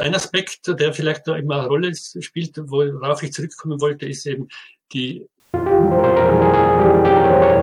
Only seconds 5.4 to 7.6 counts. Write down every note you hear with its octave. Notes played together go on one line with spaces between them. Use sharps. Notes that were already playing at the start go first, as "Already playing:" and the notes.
F2 F4
G4
E3 G3
C5
A#4
F2 C5
A#4
E3 G3 G#4
G#4
F2 G#4
E3 G3 G4
F2 G4
A#4
C#5
E3 G3 C5
C#5